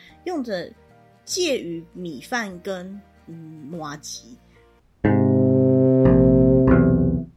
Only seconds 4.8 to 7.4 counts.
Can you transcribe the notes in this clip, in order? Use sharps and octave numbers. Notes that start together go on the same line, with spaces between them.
G#2 C3
A#1
B1 E2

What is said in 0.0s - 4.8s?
用着介于米饭跟嗯麻吉。